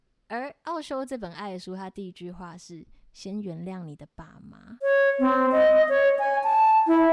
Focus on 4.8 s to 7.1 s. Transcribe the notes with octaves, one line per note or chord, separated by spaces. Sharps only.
C#5
C4
D#5
C#5
G#5
A5
E4